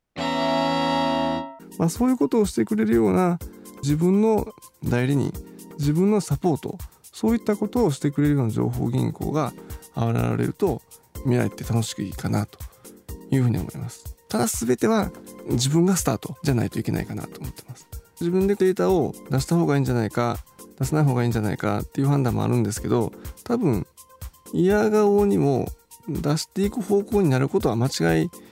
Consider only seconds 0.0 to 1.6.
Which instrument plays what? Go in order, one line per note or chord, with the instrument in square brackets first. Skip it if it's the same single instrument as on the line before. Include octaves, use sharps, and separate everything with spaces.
[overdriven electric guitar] E2 [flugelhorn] C#4 [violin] E5 A#5